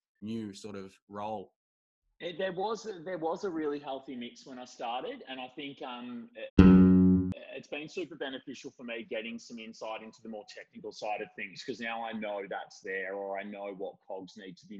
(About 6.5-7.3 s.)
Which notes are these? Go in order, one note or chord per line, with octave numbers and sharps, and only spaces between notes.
F#2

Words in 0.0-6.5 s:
new sort of role it, there was there was a really healthy mix when I started, and I think um,